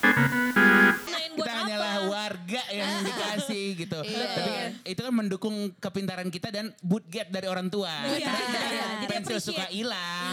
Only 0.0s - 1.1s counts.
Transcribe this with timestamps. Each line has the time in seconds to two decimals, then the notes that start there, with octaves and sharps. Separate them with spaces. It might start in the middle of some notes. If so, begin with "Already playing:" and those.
0.03 G#3 B3 D4 A4 C5 G#5
0.17 C#3 A#3 B3
0.32 B3
0.56 G3 G#3 B3 F4 G#4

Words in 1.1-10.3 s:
Buat kita apa? hanyalah warga yang dikasih gitu. Iya. Tapi kan itu kan mendukung kepintaran kita dan bootget dari orang tua. Iya, Karena iya, iya. Pensil suka hilang.